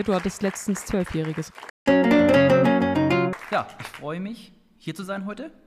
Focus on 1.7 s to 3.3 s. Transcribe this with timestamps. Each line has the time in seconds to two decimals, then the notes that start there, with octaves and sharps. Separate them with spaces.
1.87 F#3 C#4
2.04 A#3
2.11 D4
2.19 F#2
2.29 C4
2.34 C#3 C#4
2.50 F#3 C4
2.64 A#3 C#4
2.80 F#2 C#4
2.95 C#3 D#4
3.10 F#3 F4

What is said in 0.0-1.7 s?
Du hattest letztens Zwölfjähriges.